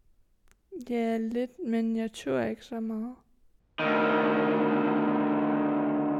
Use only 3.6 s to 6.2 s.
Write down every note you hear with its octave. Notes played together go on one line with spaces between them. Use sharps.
D2 D#3